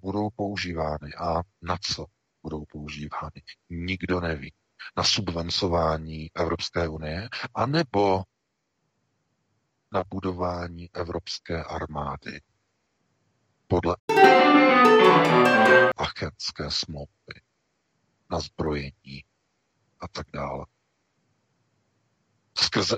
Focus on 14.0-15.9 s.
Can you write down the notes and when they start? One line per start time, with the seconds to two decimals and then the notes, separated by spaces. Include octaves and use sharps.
14.09 A4
14.16 G4
14.24 C4 F#4
14.40 D4
14.55 C4
14.70 B3
14.85 A4
15.00 F#3 B4
15.10 D3
15.15 E3
15.25 B2 D5
15.45 C5
15.55 A2
15.65 B2 C5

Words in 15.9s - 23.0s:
achenské smlouvy, na zbrojení a tak dále. Skrze